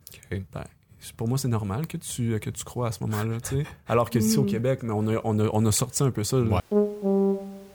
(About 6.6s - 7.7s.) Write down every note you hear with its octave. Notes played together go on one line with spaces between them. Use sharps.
G#3
G3